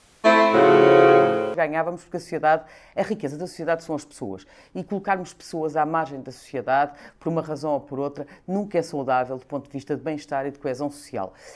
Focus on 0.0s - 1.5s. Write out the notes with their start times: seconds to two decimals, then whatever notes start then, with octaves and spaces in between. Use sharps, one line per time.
0.24 A3 C4 E4
0.53 A2 C#3 F3 F#4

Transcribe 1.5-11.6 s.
ganhávamos, porque a sociedade, a riqueza da sociedade são as pessoas. E colocarmos pessoas à margem da sociedade, por uma razão ou por outra, nunca é saudável do ponto de vista de bem-estar e de coesão social.